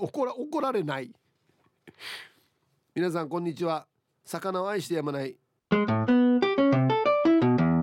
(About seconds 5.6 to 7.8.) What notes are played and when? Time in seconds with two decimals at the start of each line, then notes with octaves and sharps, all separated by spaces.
5.72 G#3
5.88 A2
6.08 B3
6.42 G4
6.58 C#4
6.72 C3
6.90 A4
7.06 D5
7.25 E4
7.42 B2
7.58 E2